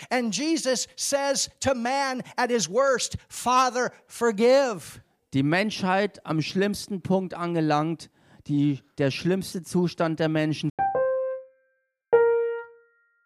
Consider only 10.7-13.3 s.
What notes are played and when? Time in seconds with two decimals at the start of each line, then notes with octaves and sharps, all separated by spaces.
10.79 G5
10.95 C5
12.13 A#4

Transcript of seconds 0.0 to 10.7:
And Jesus says to man at his worst, Father, forgive. die Menschheit am schlimmsten Punkt angelangt, die, der schlimmste Zustand der Menschen